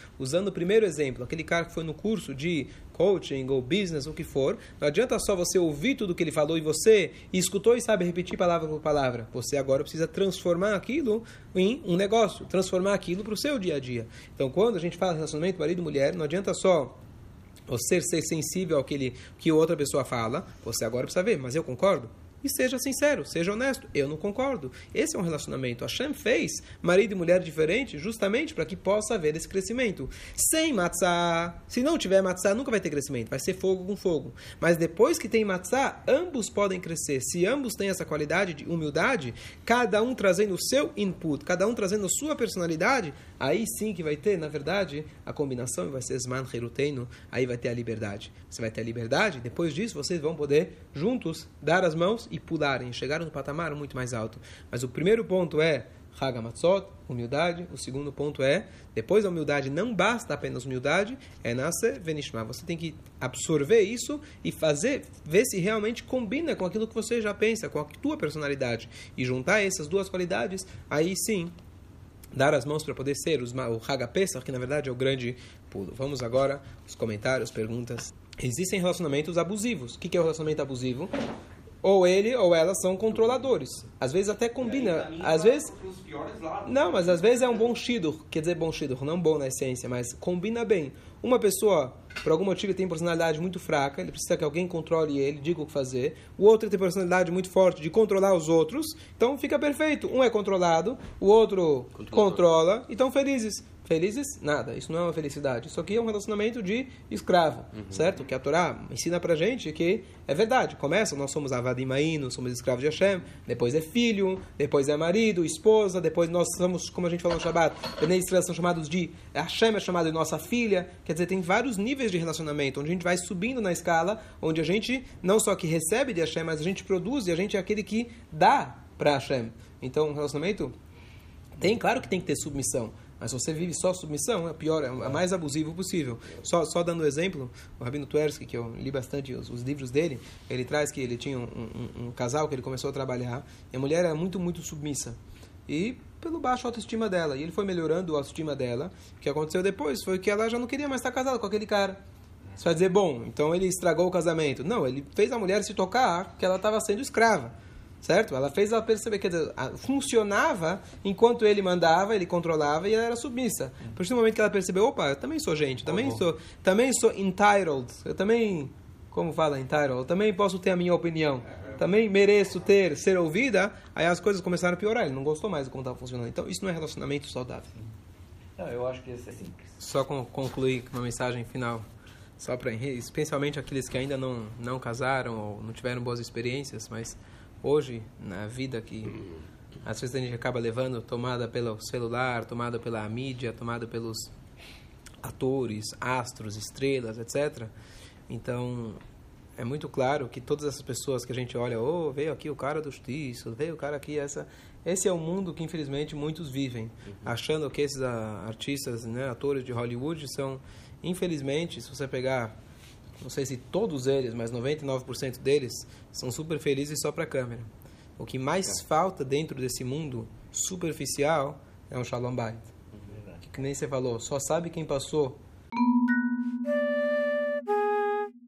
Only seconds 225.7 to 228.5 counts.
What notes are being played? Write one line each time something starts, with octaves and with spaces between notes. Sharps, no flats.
A#3 B3
F#6 A#6
D5
G#4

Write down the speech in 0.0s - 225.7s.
Usando o primeiro exemplo, aquele cara que foi no curso de coaching ou business, o que for, não adianta só você ouvir tudo que ele falou e você escutou e sabe repetir palavra por palavra. Você agora precisa transformar aquilo em um negócio, transformar aquilo para o seu dia a dia. Então, quando a gente fala relacionamento marido e mulher, não adianta só você ser sensível ao que, ele, que outra pessoa fala, você agora precisa ver, mas eu concordo? E seja sincero, seja honesto. Eu não concordo. Esse é um relacionamento. Hashem fez marido e mulher diferente justamente para que possa haver esse crescimento. Sem matzah, se não tiver matzah, nunca vai ter crescimento. Vai ser fogo com fogo. Mas depois que tem matzah, ambos podem crescer. Se ambos têm essa qualidade de humildade, cada um trazendo o seu input, cada um trazendo a sua personalidade, aí sim que vai ter, na verdade, a combinação vai ser Zman Heruteno, aí vai ter a liberdade. Você vai ter a liberdade, depois disso vocês vão poder juntos dar as mãos e pularem, chegaram no patamar muito mais alto. Mas o primeiro ponto é Hagamatzot, humildade. O segundo ponto é, depois da humildade, não basta apenas humildade, é nascer venishma. Você tem que absorver isso e fazer, ver se realmente combina com aquilo que você já pensa, com a tua personalidade. E juntar essas duas qualidades, aí sim, dar as mãos para poder ser os, o Haga Pesach, que na verdade é o grande pulo. Vamos agora os comentários, perguntas. Existem relacionamentos abusivos. O que é o relacionamento abusivo? Ou ele ou ela são controladores. Às vezes até combina, às vezes Não, mas às vezes é um bom shidur, quer dizer bom shidur, não bom na essência, mas combina bem. Uma pessoa, por algum motivo, tem personalidade muito fraca, ele precisa que alguém controle ele, diga o que fazer. O outro tem personalidade muito forte de controlar os outros, então fica perfeito. Um é controlado, o outro controla, então felizes. Felizes? Nada. Isso não é uma felicidade. Isso aqui é um relacionamento de escravo, uhum. certo? Que a Torá ensina pra gente que é verdade. Começa, nós somos avadim nós somos escravos de Hashem, depois é filho, depois é marido, esposa, depois nós somos, como a gente falou no Shabbat, Bnei Israel são chamados de, Hashem é chamado de nossa filha, quer dizer, tem vários níveis de relacionamento, onde a gente vai subindo na escala, onde a gente não só que recebe de Hashem, mas a gente produz e a gente é aquele que dá para Hashem. Então, um relacionamento tem, claro que tem que ter submissão, mas você vive só submissão, é pior, é, é mais abusivo possível. Só, só dando um exemplo, o Rabino Tversky, que eu li bastante os, os, livros dele, ele traz que ele tinha um, um, um, casal que ele começou a trabalhar, e a mulher era muito, muito submissa. E pelo baixo autoestima dela. E ele foi melhorando a autoestima dela. O que aconteceu depois foi que ela já não queria mais estar casada com aquele cara. Você vai dizer, bom, então ele estragou o casamento. Não, ele fez a mulher se tocar que ela estava sendo escrava certo? Ela fez ela perceber que funcionava enquanto ele mandava, ele controlava e ela era submissa. A partir do momento que ela percebeu, opa, eu também sou gente, também uhum. sou, também sou entitled, eu também, como fala entitled, eu também posso ter a minha opinião, também mereço ter, ser ouvida. Aí as coisas começaram a piorar, ele não gostou mais de como estava funcionando. Então isso não é relacionamento saudável. Não, eu acho que isso é simples. Só concluir com uma mensagem final só para especialmente aqueles que ainda não não casaram ou não tiveram boas experiências, mas hoje, na vida que às vezes a gente acaba levando, tomada pelo celular, tomada pela mídia, tomada pelos atores, astros, estrelas, etc. Então, é muito claro que todas essas pessoas que a gente olha, oh, veio aqui o cara do justiça, veio o cara aqui, essa... Esse é o mundo que, infelizmente, muitos vivem, uhum. achando que esses artistas, né, atores de Hollywood são, infelizmente, se você pegar não sei se todos eles, mas 99% deles são super felizes só para a câmera. O que mais é. falta dentro desse mundo superficial é um shalom bait. Que, que nem você falou, só sabe quem passou,